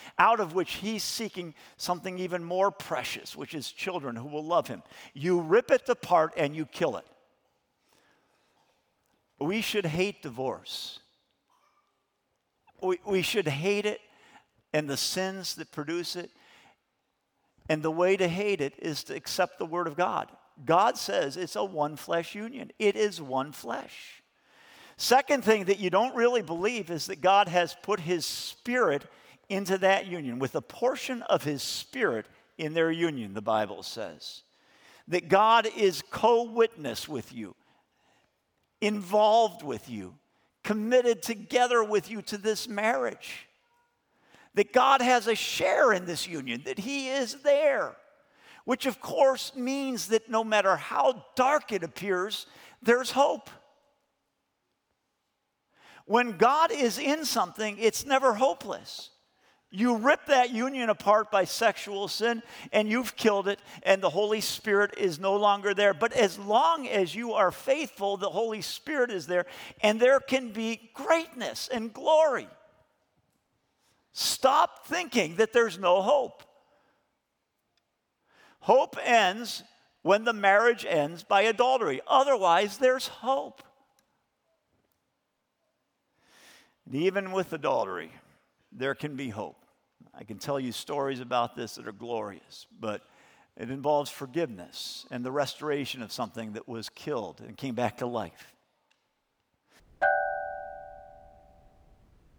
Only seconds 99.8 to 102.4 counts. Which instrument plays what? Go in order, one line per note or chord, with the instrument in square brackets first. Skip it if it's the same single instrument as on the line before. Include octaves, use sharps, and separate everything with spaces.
[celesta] D5 E5 F#5 G5 F#6 G6